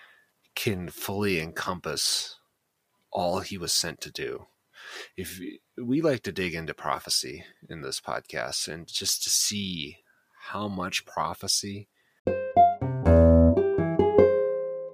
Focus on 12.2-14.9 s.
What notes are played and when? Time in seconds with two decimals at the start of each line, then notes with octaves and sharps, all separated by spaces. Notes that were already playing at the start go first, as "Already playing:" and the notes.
12.27 C5
12.57 F5
12.81 C3
13.06 E2
13.57 G4
13.78 E3
13.99 G#4
14.18 C5